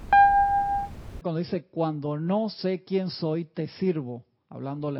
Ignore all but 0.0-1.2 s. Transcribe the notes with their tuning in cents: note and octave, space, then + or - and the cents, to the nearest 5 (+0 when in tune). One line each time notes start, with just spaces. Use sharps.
G5 +40